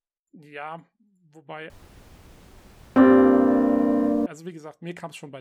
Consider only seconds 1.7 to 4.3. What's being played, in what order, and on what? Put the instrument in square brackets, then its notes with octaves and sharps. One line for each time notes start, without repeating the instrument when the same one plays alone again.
[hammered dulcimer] G2 A#2 D5 [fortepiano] C4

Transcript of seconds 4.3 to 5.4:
also wie gesagt, mir kam es schon bei